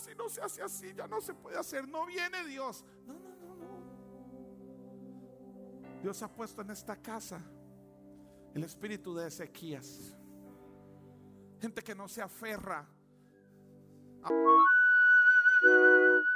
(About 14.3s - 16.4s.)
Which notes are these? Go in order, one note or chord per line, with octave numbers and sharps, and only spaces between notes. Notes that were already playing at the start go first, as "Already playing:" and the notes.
Already playing: C#4 E4 A#4
C#6
E6
F#6
D#4 F#4 B4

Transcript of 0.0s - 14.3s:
si no se hace así, ya no se puede hacer. No viene Dios. No, no, no, no. Dios ha puesto en esta casa el espíritu de Ezequías. Gente que no se aferra a